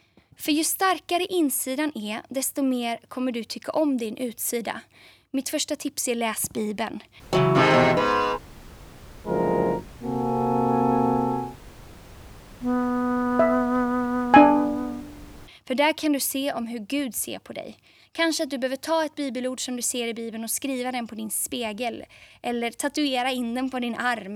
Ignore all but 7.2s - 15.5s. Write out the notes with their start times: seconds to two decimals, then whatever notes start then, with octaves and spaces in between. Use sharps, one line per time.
7.33 C#3 E3 F#3
7.55 G#2 C3 D#3
7.71 B2 E3
7.97 G#2 B4
9.26 F#1 D2 F3 G#3 A#4
10.03 C3 A#3 C4 F#4 A4 G#5
12.62 B3
13.39 E5
14.34 D4 G#5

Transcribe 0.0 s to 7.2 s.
För ju starkare insidan är, desto mer kommer du tycka om din utsida. Mitt första tips är läs Bibeln.